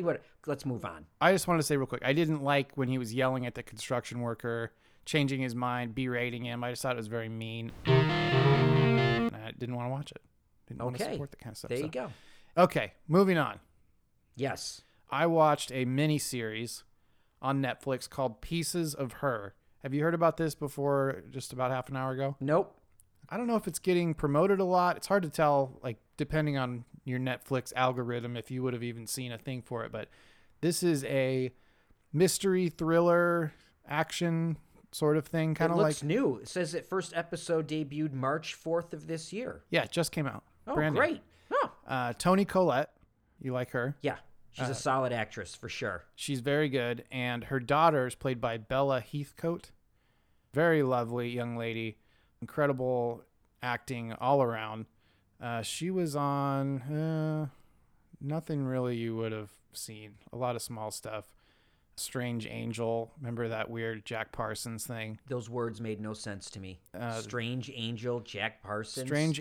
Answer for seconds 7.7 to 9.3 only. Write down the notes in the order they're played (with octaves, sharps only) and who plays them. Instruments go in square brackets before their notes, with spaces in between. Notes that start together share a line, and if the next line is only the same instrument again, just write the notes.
[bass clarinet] C3 [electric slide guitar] D#3
[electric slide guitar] F4
[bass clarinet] C3 [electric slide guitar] D#3
[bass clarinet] C#3
[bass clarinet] C3 [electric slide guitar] A#3
[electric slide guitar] A#3
F4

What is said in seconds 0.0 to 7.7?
what? Let's move on. I just wanted to say real quick. I didn't like when he was yelling at the construction worker, changing his mind, berating him. I just thought it was very mean,